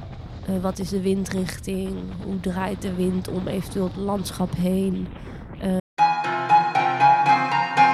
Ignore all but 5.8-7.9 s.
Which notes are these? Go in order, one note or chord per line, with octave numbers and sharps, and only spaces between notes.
E2 G#5
C3 F3
E2 G#5
C3 F3 G5
C#3 G#5
F3 C4 G#5
C#3 A#5
F3 C4 G#5